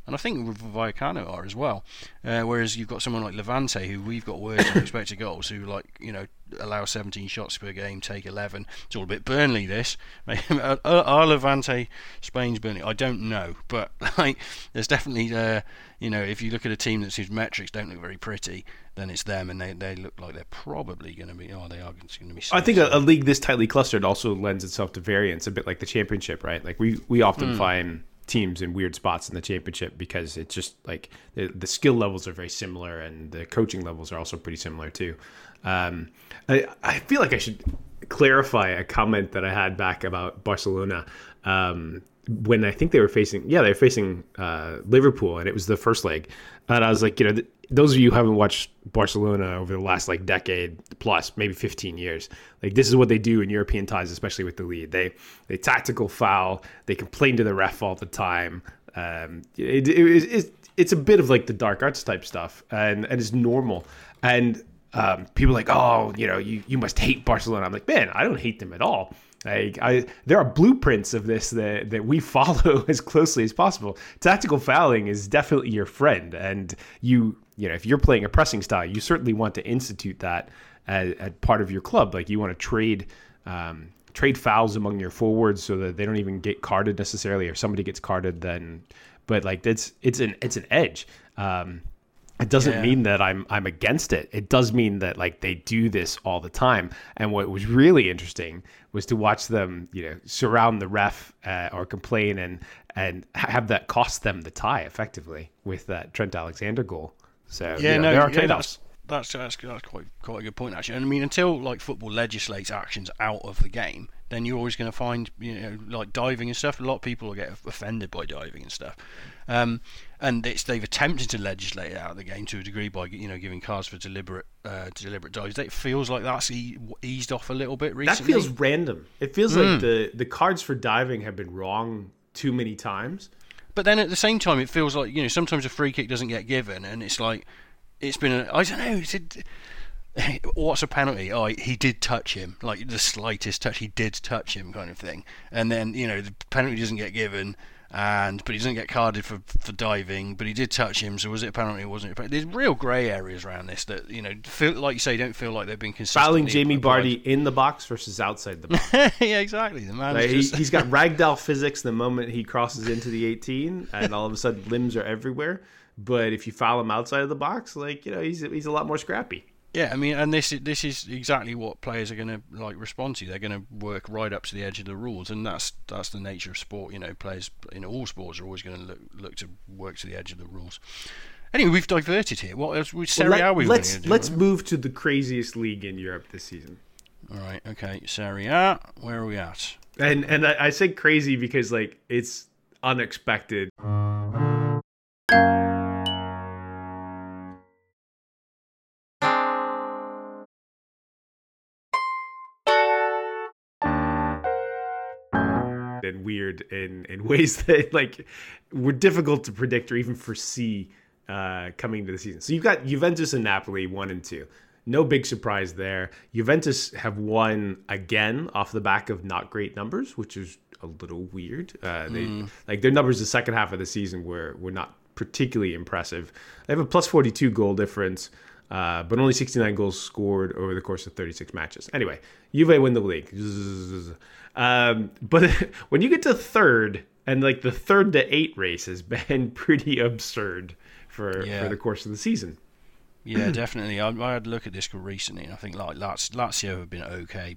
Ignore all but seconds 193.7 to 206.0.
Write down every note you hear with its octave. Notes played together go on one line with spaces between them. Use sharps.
G#2
A#2 D3
F#2 A#3 F5 G6 G#6
F#7
G#3 C4 D4
C6
F#4 A4 D5 A5
D#2 D4 D5 A5
A#4 C5 F#5
A1 F#2 A3 C#4 G#5 G6
B2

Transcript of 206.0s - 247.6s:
and weird in in ways that like were difficult to predict or even foresee uh, coming into the season. So you've got Juventus and Napoli one and two. No big surprise there. Juventus have won again off the back of not great numbers, which is a little weird. Uh, they mm. like their numbers the second half of the season were were not particularly impressive. They have a plus 42 goal difference, uh, but only 69 goals scored over the course of 36 matches. Anyway, Juve win the league. Um, but when you get to third, and like the third to eight race has been pretty absurd for, yeah. for the course of the season. Yeah, definitely. I, I, had a look at this recently, and I think like Lazio have been okay,